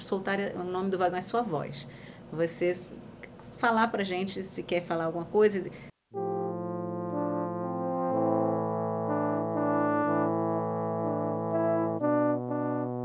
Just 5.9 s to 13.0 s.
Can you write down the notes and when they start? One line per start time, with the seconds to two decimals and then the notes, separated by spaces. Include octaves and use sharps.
6.13 A2 F3 G4
7.11 D4
7.60 C4
8.09 A2 E3
9.07 D4
9.56 D4
10.05 A2 E3
10.54 E4
11.03 D4
11.52 E4
12.00 B2 D4
12.50 D4